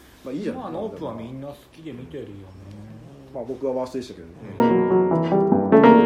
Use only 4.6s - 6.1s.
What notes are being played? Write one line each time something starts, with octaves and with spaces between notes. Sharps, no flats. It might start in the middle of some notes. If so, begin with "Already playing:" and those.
Already playing: B2 A#3
F#3
F#3
E3
G3
G2
C#3 A3
A#3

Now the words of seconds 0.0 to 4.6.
まあいいじゃん。まあノープはみんな好きで見てるよねまあ僕はワーストでしたけどね。